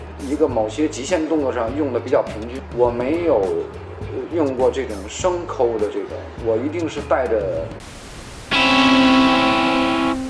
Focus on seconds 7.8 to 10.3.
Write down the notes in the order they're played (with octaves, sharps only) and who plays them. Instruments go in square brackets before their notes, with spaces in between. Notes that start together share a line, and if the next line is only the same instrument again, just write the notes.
[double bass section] C4 [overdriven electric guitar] C#4 E4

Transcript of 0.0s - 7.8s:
一个某些极限动作上用的比较平均。我没有呃用过这种生抠的这种，我一定是带着